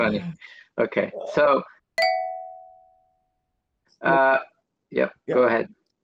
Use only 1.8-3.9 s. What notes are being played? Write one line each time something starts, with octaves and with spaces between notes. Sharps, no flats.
E5 F#5